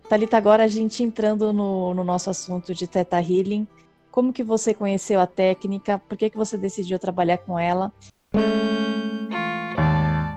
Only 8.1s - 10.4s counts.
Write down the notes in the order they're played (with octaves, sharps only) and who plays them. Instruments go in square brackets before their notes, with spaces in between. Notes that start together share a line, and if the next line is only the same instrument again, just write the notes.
[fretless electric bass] G#3 A3 [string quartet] C#4 G6
[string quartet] E3 F4 C#6
[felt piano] D#2 [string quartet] G#2 D5 A5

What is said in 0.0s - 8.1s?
Thalita, agora a gente entrando no, no nosso assunto de Teta Healing. Como que você conheceu a técnica? Por que, que você decidiu trabalhar com ela?